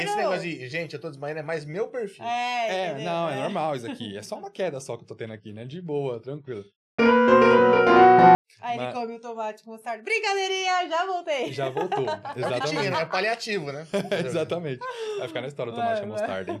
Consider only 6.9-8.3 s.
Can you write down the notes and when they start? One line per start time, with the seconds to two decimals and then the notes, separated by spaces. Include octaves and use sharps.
6.98 A#3 A#4
7.05 B4
7.27 B2 C5
7.42 A#4
7.50 B4
7.58 F#3
7.73 A#4
7.87 B2 F4
7.96 F#4
8.18 F3 F#4